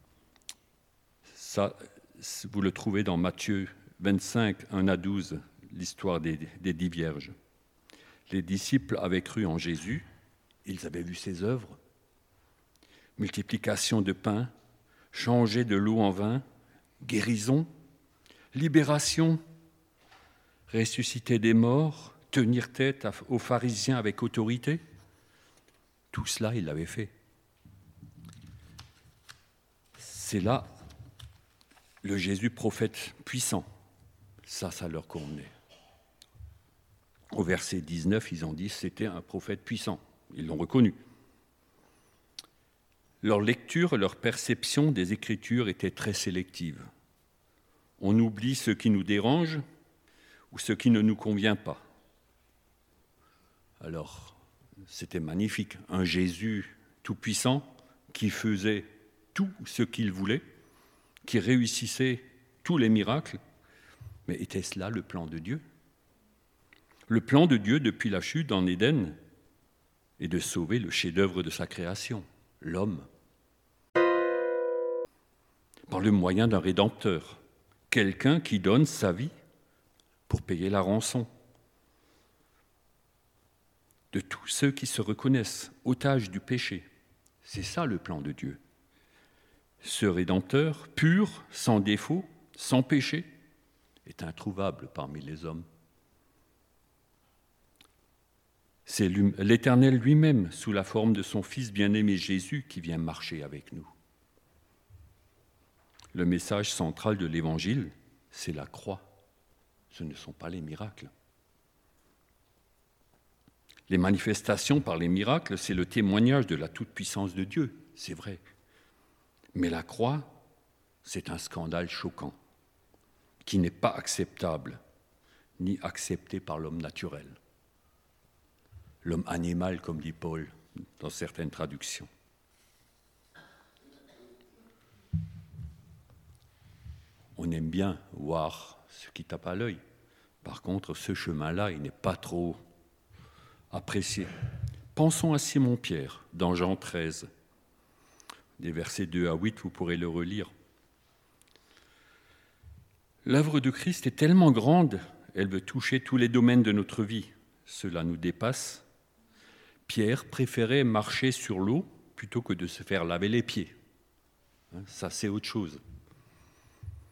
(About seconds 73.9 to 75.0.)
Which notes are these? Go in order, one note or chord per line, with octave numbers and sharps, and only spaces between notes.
F4 B4 C5 D#5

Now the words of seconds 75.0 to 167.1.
par le moyen d'un rédempteur, quelqu'un qui donne sa vie pour payer la rançon de tous ceux qui se reconnaissent otages du péché. C'est ça le plan de Dieu. Ce Rédempteur, pur, sans défaut, sans péché, est introuvable parmi les hommes. C'est l'Éternel lui-même, sous la forme de son Fils bien-aimé Jésus, qui vient marcher avec nous. Le message central de l'Évangile, c'est la croix. Ce ne sont pas les miracles. Les manifestations par les miracles, c'est le témoignage de la toute-puissance de Dieu, c'est vrai. Mais la croix, c'est un scandale choquant, qui n'est pas acceptable, ni accepté par l'homme naturel. L'homme animal, comme dit Paul dans certaines traductions. on aime bien voir ce qui tape à l'œil. Par contre, ce chemin-là, il n'est pas trop apprécié. Pensons à Simon-Pierre dans Jean 13. Des versets 2 à 8, vous pourrez le relire. L'œuvre de Christ est tellement grande, elle veut toucher tous les domaines de notre vie. Cela nous dépasse. Pierre préférait marcher sur l'eau plutôt que de se faire laver les pieds. Hein, ça, c'est autre chose.